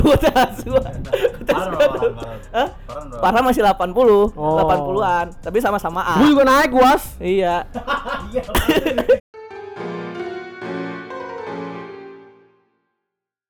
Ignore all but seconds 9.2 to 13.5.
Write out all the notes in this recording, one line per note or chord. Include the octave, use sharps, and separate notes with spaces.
A4
G4
G#4
A#2 F3 G#3 B3 F4
F4
F#4
A#2 F3 A3 C#4 F#4
C5
B4
A#4
A4
A#2 F3 A3 C#4 G#4
G4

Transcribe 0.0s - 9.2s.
uas gue, Parah, parah, parah. Hah? Parah, masih 80, Oh. 80-an, tapi sama-sama A. gue juga naik was Iya, Iya,